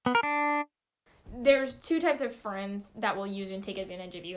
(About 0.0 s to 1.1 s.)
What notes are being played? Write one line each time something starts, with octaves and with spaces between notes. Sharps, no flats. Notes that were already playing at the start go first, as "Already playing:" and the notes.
B3
A#4
D4